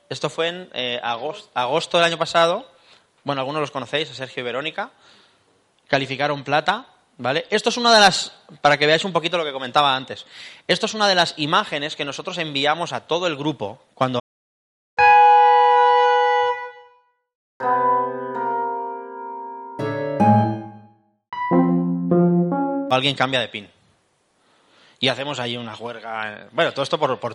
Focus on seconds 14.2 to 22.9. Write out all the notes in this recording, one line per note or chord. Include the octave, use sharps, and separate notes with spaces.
B4 G#5
C3 B3
A#3
D3 C#5 E5
A2 G#3 G5 G#5
B5
F3 C4
F3
C#4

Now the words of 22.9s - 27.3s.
alguien cambia de pin. Y hacemos allí una juerga, bueno, todo esto por, por